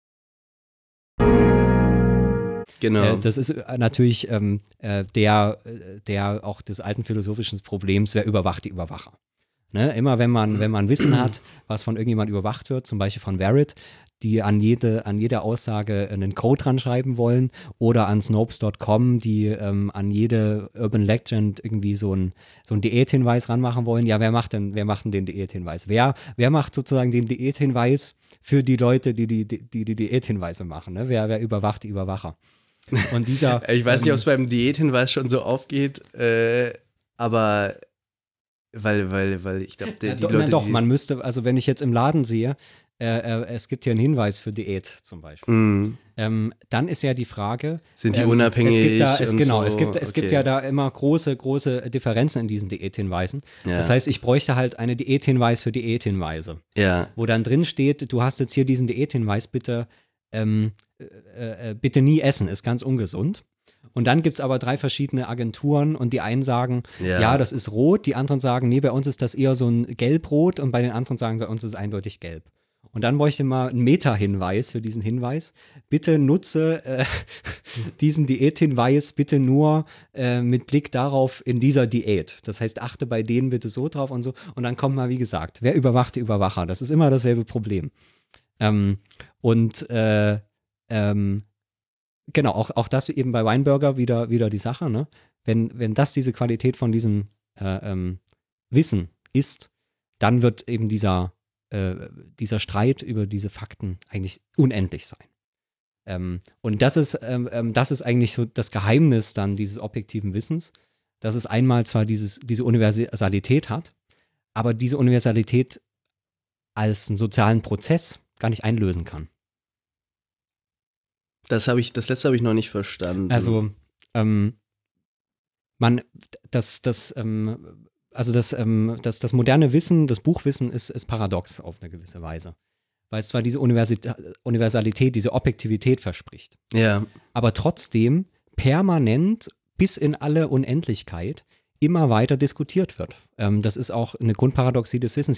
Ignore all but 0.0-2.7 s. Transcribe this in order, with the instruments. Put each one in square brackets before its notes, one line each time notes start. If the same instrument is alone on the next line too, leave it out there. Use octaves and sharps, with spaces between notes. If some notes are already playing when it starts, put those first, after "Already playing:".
[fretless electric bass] B1 G#2 [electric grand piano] A#3 G#4 A#4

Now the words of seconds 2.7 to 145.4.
Genau. Äh, das ist äh, natürlich ähm, äh, der, äh, der auch des alten philosophischen Problems, wer überwacht die Überwacher. Ne? Immer wenn man, wenn man Wissen hat, was von irgendjemand überwacht wird, zum Beispiel von Verit, die an jede, an jede Aussage einen Code dran schreiben wollen oder an Snopes.com, die ähm, an jede Urban Legend irgendwie so ein, so ein Diäthinweis ranmachen wollen. Ja, wer macht denn, wer macht denn den Diäthinweis? Wer, wer macht sozusagen den Diäthinweis für die Leute, die die, die, die, die Diäthinweise machen? Ne? Wer, wer überwacht die Überwacher? Und dieser, Ich weiß nicht, ähm, ob es beim Diäthinweis schon so aufgeht, äh, aber weil, weil, weil ich glaube, die, die do, Leute. na doch, man müsste, also wenn ich jetzt im Laden sehe, äh, äh, es gibt hier einen Hinweis für Diät zum Beispiel. Hm, Ähm, dann ist ja die Frage, Sind die ähm, unabhängig Es gibt da, es, genau, so? es gibt, es gibt Okay. ja da immer große, große Differenzen in diesen Diäthinweisen. Ja. Das heißt, ich bräuchte halt eine Diäthinweis für Diäthinweise, ja, wo dann drin steht, du hast jetzt hier diesen Diäthinweis, bitte, ähm, äh, äh, bitte nie essen, ist ganz ungesund. Und dann gibt es aber drei verschiedene Agenturen und die einen sagen, Ja. ja. das ist rot, die anderen sagen, nee, bei uns ist das eher so ein gelb-rot und bei den anderen sagen, bei uns ist es eindeutig gelb. Und dann bräuchte ich mal einen Meta-Hinweis für diesen Hinweis. Bitte nutze äh, diesen Diäthinweis bitte nur äh, mit Blick darauf in dieser Diät. Das heißt, achte bei denen bitte so drauf und so. Und dann kommt mal, wie gesagt, wer überwacht die Überwacher? Das ist immer dasselbe Problem. Ähm, und äh, ähm, genau, auch, auch das eben bei Weinburger wieder, wieder die Sache, ne? Wenn, wenn das diese Qualität von diesem äh, ähm, Wissen ist, dann wird eben dieser, äh, dieser Streit über diese Fakten eigentlich unendlich sein. Ähm, und das ist, ähm, ähm, das ist eigentlich so das Geheimnis dann dieses objektiven Wissens, dass es einmal zwar dieses, diese Universalität hat, aber diese Universalität als einen sozialen Prozess gar nicht einlösen kann. das habe ich, das letzte habe ich noch nicht verstanden. Also, ähm, man, das, das, ähm, also das, ähm, das, das moderne Wissen, das Buchwissen ist, ist paradox auf eine gewisse Weise. Weil es zwar diese Universität, Universalität, diese Objektivität verspricht, Ja, aber trotzdem permanent bis in alle Unendlichkeit immer weiter diskutiert wird. Ähm, das ist auch eine Grundparadoxie des Wissens.